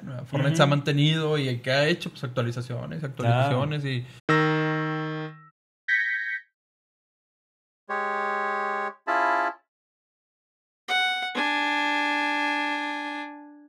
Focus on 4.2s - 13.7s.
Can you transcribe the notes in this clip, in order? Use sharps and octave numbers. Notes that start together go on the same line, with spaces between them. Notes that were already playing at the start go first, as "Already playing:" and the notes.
D#3 E6 A#6
G6 G#6 A#6 B6 C#7
G#3 G4 C#5
C#4 E4 F4 G#4 A5 B5
F#5
D4 G#5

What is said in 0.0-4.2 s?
güey. Fortnite se ha mantenido y que ha hecho pues actualizaciones, actualizaciones y